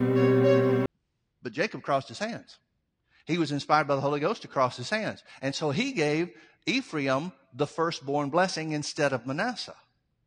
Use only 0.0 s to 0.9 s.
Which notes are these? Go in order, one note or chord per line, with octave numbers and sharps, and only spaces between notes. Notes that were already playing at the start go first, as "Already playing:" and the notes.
Already playing: B2 G3 C4
C#5
C#5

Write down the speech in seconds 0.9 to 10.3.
But Jacob crossed his hands. He was inspired by the Holy Ghost to cross his hands. And so he gave Ephraim the firstborn blessing instead of Manasseh.